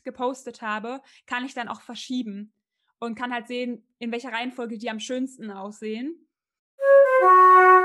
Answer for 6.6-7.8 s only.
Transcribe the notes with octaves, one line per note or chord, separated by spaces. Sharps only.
C#5
C5
F#4